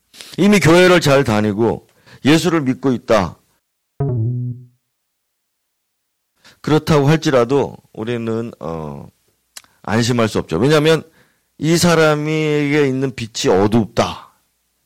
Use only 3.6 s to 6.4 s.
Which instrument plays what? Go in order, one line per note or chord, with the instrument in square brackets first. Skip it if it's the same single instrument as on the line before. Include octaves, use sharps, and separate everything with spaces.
[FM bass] C#3
B2
A2
B2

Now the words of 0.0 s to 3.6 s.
이미 교회를 잘 다니고 예수를 믿고 있다.